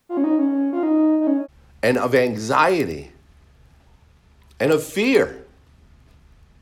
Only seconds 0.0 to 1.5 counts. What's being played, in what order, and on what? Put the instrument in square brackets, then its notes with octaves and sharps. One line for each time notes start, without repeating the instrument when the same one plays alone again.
[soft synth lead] F4
C#4
D#4
C#4
F4
D#4
D#4
C#4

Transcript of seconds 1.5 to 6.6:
and of anxiety and of fear.